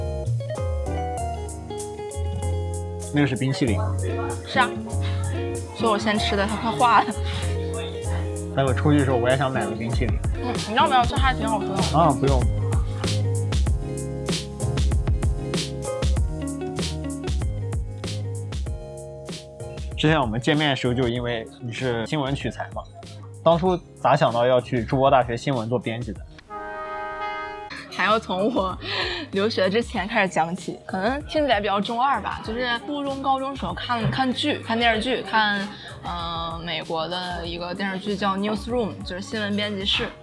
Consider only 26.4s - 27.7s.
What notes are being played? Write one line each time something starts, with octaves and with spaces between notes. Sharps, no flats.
G#3 D#4 G4 G#4
G#4
G#4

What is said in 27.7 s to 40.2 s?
还要从我留学之前开始讲起，可能听起来比较中二吧。就是初中、高中时候看看剧、看电视剧，看 呃美国的一个电视剧叫《Newsroom》，就是新闻编辑室，